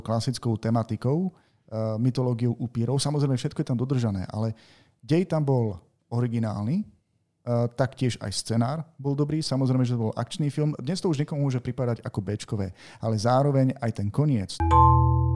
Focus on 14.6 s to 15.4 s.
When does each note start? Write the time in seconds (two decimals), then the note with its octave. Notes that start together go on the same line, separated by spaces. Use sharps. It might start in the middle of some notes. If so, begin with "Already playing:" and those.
Already playing: E2
14.71 B2 A5 C6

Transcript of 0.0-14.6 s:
klasickou tematikou, e, mytológiou upírov. Samozrejme, všetko je tam dodržané, ale dej tam bol originálny, taktiež aj scenár bol dobrý, samozrejme, že to bol akčný film. Dnes to už niekomu môže pripadať ako Bčkové, ale zároveň aj ten koniec,